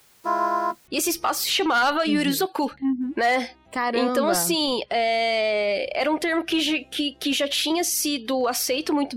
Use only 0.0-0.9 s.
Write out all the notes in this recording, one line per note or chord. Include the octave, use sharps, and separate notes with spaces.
G#3 E4 F4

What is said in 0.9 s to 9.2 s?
E esse espaço se chamava Yurizoku, né? Caramba. Então, assim, é, era um termo que, já- que, que já tinha sido aceito muito